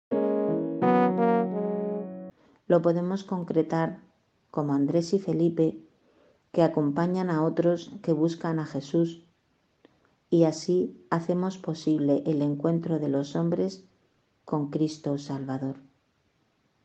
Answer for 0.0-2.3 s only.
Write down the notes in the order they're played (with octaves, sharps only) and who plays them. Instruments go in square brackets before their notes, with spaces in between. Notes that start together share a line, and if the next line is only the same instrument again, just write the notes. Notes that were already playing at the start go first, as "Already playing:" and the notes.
[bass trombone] G#3 [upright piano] A#3 C#4
[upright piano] E3
[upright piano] F#3 [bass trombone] B3
[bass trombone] A#3
G#3